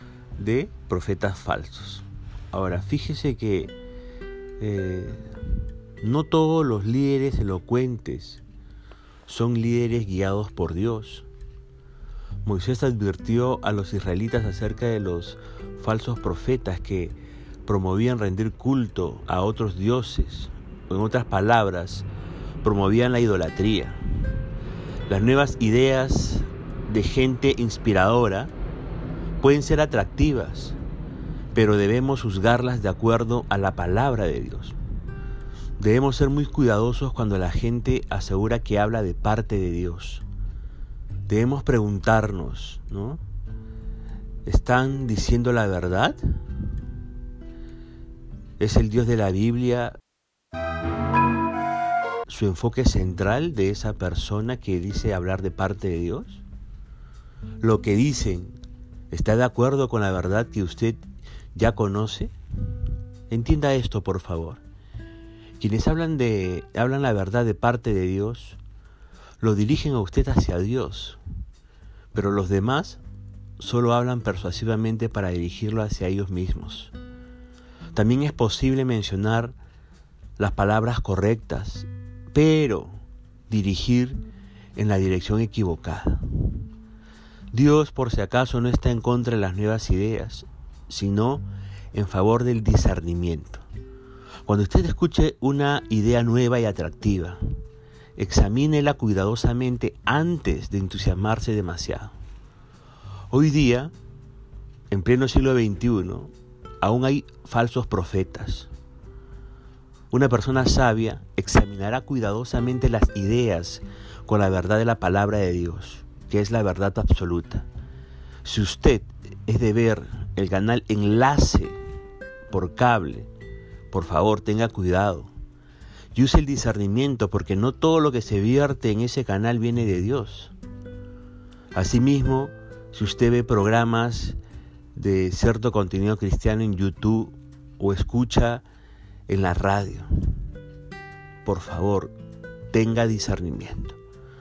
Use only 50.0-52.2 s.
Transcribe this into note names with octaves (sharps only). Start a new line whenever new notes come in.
E2 E5 G5 D#6
F2 C#3 A#3 E4
B5 G#6 D#7
F5 F#5
A#4 C#5 C6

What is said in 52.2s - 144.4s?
su enfoque central de esa persona que dice hablar de parte de Dios? ¿Lo que dicen está de acuerdo con la verdad que usted ya conoce? Entienda esto, por favor. Quienes hablan de hablan la verdad de parte de Dios, lo dirigen a usted hacia Dios. Pero los demás solo hablan persuasivamente para dirigirlo hacia ellos mismos. También es posible mencionar las palabras correctas, pero dirigir en la dirección equivocada. Dios, por si acaso, no está en contra de las nuevas ideas, sino en favor del discernimiento. Cuando usted escuche una idea nueva y atractiva, examínela cuidadosamente antes de entusiasmarse demasiado. Hoy día, en pleno siglo XXI, aún hay falsos profetas, una persona sabia examinará cuidadosamente las ideas con la verdad de la palabra de Dios, que es la verdad absoluta. Si usted es de ver el canal Enlace por cable, por favor tenga cuidado y use el discernimiento porque no todo lo que se vierte en ese canal viene de Dios. Asimismo, si usted ve programas de cierto contenido cristiano en YouTube o escucha en la radio. Por favor, tenga discernimiento.